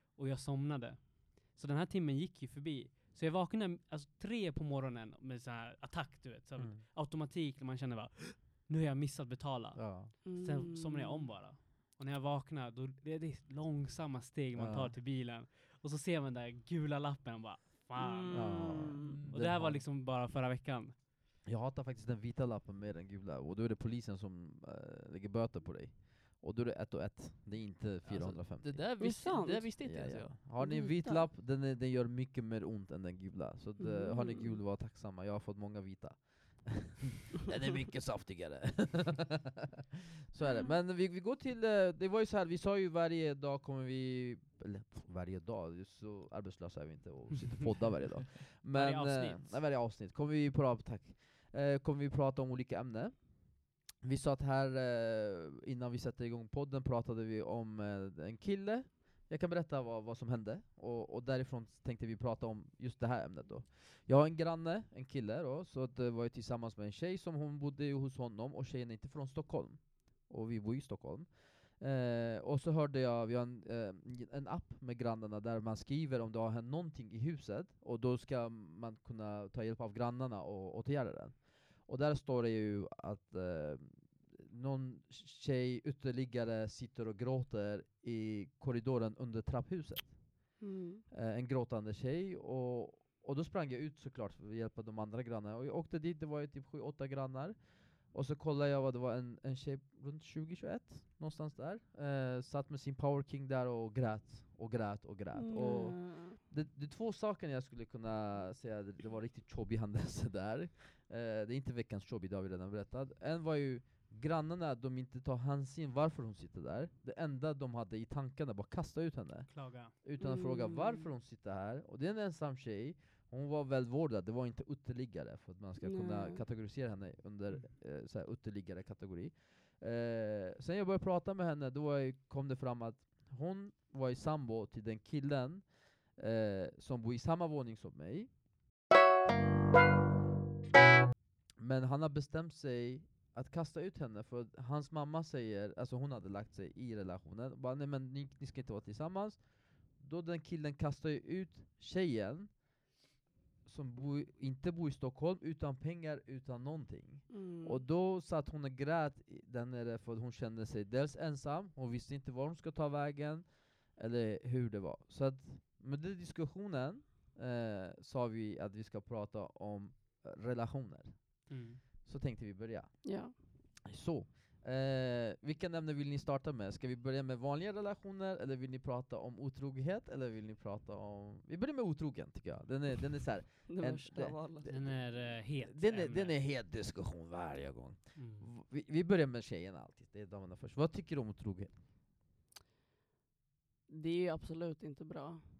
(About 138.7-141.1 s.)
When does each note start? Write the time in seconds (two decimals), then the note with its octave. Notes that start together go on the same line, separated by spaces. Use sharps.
138.91 F#4 C#5 E5
139.29 G1 A#3
139.74 B4 F5
140.74 B2 C#4 E4 F#4 B4